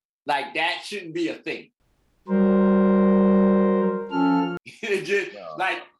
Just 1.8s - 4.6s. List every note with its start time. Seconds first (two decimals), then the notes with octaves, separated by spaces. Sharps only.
2.28 F#3 G3 A#4 C5
4.11 F3 C#4 A4 F6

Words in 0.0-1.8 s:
like that shouldn't be a thing.